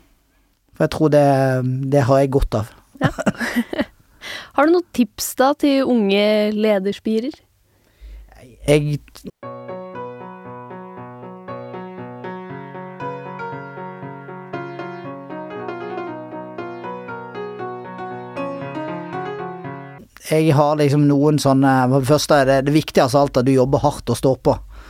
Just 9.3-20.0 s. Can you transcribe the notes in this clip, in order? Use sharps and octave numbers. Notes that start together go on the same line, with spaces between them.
B2 C#5
F#3 C#5
B2 B4
F#3
B2
F#3
B2
F#3
B2 C#5
F#3
B2
F#3
C#3
F#3
C#3 B4
F#3
A#4
C#3
F#3
C#3
F#3
C#3 F4
F#3 F4
C#3 C#4
F#3 D#4
G#4
B2 F#4
F4
F#3 G#4
F#4
F4
B2 D#4
F#3 D#4
B2 F4
F#3 B4
B2 A#4
F#3 G#4
B2 F#4
F#3
F#4
B2
F3 C#4
C#3
D#4
F3
C#3 F#4
G#4
F3 F#4
C#3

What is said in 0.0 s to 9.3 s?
For jeg tror det, det har jeg godt av. Ja. har du noen tips da til unge lederspirer? Jeg,